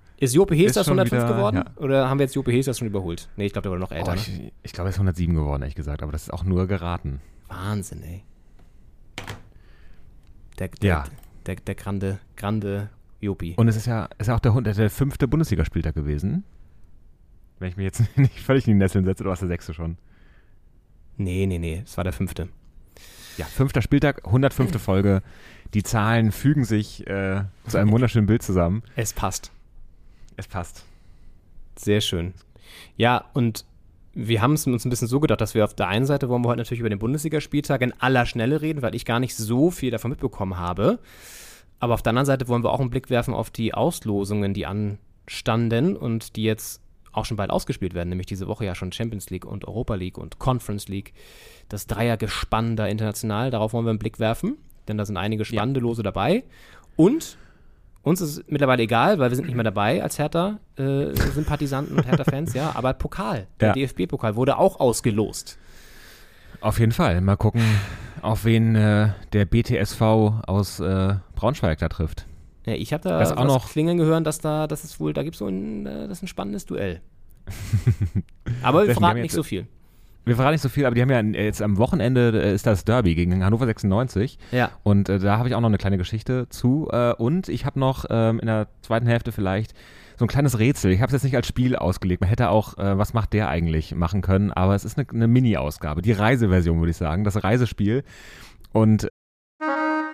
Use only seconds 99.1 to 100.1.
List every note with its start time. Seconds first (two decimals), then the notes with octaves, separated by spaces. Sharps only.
99.61 D#4
99.68 C#4
99.75 D#4